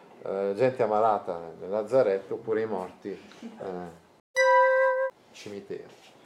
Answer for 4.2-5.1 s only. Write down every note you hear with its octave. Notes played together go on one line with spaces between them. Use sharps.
C5 B5